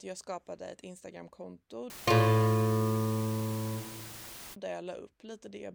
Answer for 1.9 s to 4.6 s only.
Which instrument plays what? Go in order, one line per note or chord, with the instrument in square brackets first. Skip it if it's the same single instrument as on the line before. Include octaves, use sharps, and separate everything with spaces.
[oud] A2 F4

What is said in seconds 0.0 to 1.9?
jag skapade ett Instagramkonto